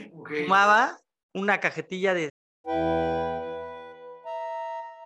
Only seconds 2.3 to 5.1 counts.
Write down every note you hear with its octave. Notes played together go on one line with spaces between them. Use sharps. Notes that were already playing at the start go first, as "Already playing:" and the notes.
E2 E4 B4 G5
B4
E5 A#5